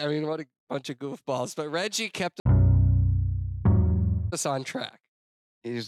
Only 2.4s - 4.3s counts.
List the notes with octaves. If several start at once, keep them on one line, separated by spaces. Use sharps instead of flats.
B1 F#2
E2 G#2 F#3